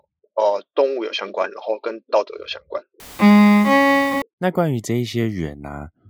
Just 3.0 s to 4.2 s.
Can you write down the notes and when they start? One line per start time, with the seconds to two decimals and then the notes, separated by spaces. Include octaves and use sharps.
3.19 G#3
3.67 C#4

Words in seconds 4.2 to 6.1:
那关于这一些猿啊，